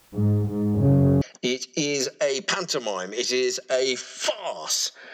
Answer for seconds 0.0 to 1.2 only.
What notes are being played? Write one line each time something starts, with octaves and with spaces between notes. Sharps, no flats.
G#2
G#2
F#2 C#3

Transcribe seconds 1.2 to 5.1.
It is a pantomime, it is a farce,